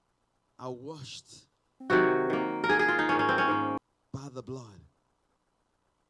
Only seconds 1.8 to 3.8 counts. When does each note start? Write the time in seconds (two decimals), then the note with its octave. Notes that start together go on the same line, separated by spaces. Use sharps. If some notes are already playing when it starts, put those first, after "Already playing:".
Already playing: C4
1.90 C3 D#3 F#3 F#4
2.30 D#3 A#3
2.64 A#4
2.69 D#3 A#3 G#4
2.79 G#4
2.88 F4
2.99 D#4
3.09 G#2 D#3 A#3 C#4
3.19 C#4
3.29 C4
3.38 C#4
3.48 G#2 D#3 A#3